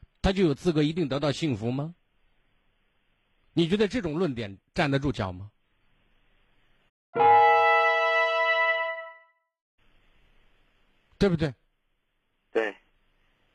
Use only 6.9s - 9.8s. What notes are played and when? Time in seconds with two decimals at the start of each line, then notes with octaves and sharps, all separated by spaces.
7.16 A#4 E5 G#5 B5